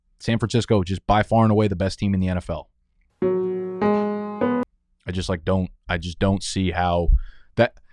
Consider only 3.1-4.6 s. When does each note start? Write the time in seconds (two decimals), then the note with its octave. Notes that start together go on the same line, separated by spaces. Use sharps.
3.22 F#3
3.82 G#3
4.41 B3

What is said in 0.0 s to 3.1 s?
San Francisco just by far and away the best team in the NFL.